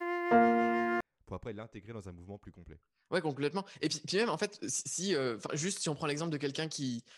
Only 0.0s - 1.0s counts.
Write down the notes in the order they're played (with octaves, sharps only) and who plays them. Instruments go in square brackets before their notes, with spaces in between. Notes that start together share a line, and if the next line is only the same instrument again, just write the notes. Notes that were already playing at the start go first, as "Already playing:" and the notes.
Already playing: [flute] F4
[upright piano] A#3